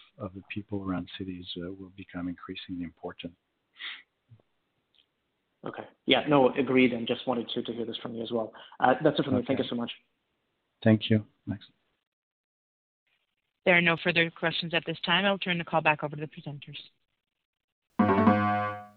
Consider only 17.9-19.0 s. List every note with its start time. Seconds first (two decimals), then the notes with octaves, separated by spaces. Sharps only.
17.99 G#2
18.08 G2
18.18 A3
18.27 G#2